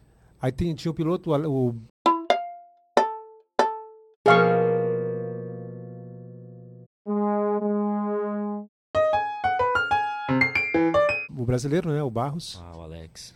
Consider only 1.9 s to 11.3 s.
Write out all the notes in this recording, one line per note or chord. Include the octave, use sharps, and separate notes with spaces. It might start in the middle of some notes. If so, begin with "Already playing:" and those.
E4
F5
A4
A4
B2 F3 A#3 G#4 F5 C#6
G#3
G#3
D#5
G#5
F#5
B4
F6
G#5
C3
C7
D7
E3
D5
D#7